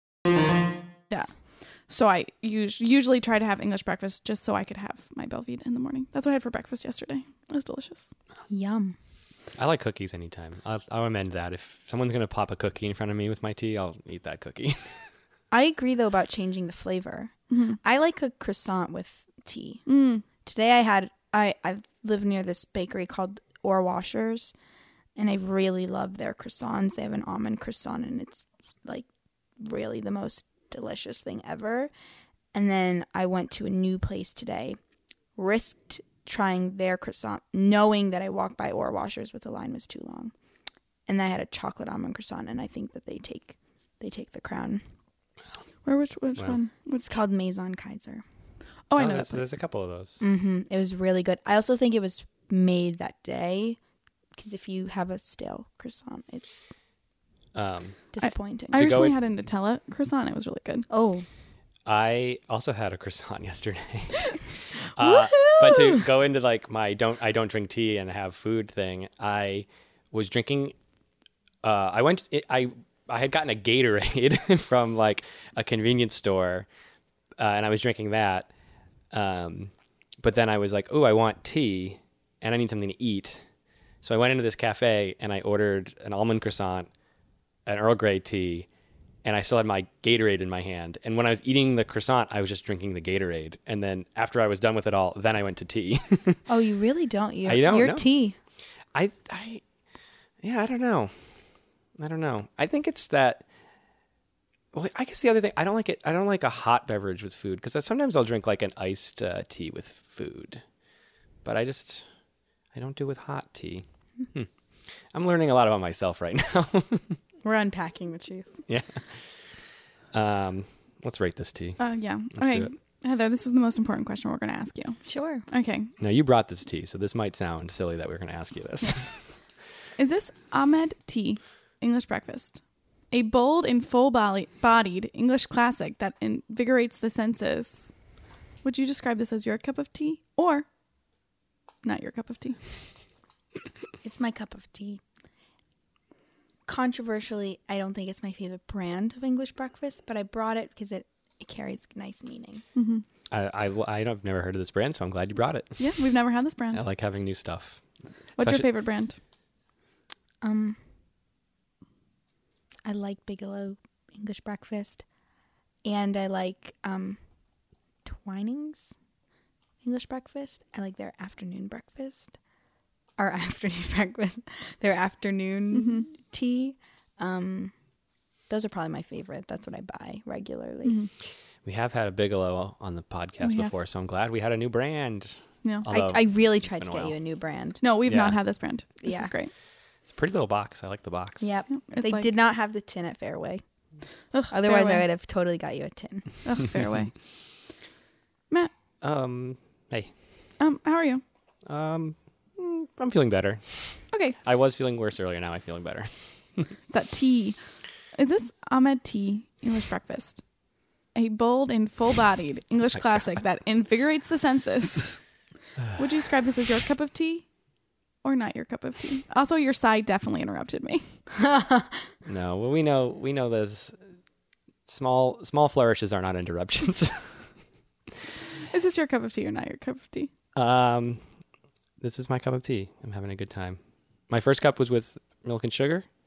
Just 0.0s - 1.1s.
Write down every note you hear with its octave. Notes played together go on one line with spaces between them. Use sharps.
F3
D#3
F3